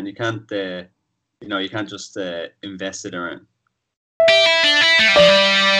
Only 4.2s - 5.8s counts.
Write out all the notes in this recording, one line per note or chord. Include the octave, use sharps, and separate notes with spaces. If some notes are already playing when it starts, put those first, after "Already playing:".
Already playing: E5
G4
E4
D4
E4
A3
G3
F3 D5
G3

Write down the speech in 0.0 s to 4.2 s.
And you can't, uh, you know, you can't just uh, invest it around.